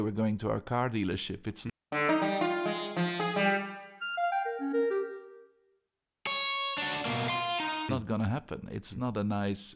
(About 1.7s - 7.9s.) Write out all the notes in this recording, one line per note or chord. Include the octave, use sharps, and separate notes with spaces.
D3
D#4
G3
F4
G#3
F3
G#4
G3
F6
F5
G5
A#4
C#4
A#4
G4
C#5
D4 F#4
B2 A#3
F5 C6
D#4